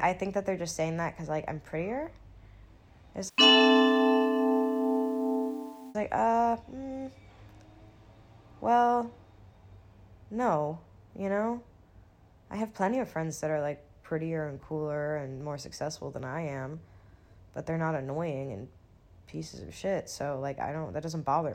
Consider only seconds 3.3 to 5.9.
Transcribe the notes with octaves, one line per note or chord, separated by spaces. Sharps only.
C4 D4 A4 E5 G5 A5